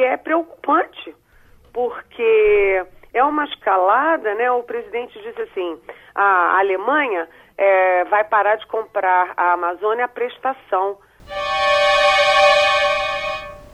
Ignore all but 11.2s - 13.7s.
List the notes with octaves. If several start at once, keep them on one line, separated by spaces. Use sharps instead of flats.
D5 D#5 G5 C#6 D#6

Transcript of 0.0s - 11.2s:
é preocupante porque é uma escalada, né? O presidente disse assim, a Alemanha é, vai parar de comprar a Amazônia a prestação.